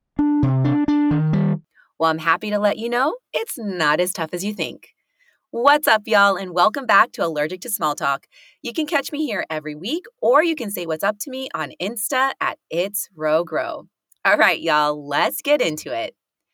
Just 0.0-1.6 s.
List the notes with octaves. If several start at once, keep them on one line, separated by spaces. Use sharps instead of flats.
D4
C3
D4
D4
D#3
G3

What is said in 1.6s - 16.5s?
Well, I'm happy to let you know it's not as tough as you think. What's up, y'all, and welcome back to Allergic to Small Talk. You can catch me here every week, or you can say what's up to me on Insta at It's Row Grow. All right, y'all, let's get into it.